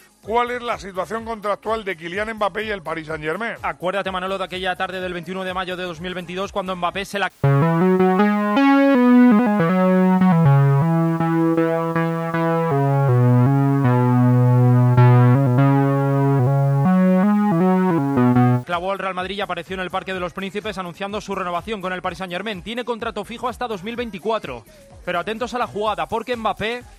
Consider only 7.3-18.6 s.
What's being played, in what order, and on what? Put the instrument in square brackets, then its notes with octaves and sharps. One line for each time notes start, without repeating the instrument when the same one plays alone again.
[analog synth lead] C#3
E3
F#3
F#3
G#3
C#4
B3
G#3
B3
G#3
E3
F#3
F#3
E3
C#3
E3
E3
E3
E3
E3
C#3
B2
C#3
B2
B2
C#3
B2
C#3
B2
C#3
F#3
G#3
E3
F#3
E3
C#3
B2
B2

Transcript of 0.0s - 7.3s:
cuál es la situación contractual de Kylian Mbappé y el Paris Saint-Germain. Acuérdate, Manolo, de aquella tarde del 21 de mayo de 2022 cuando Mbappé se la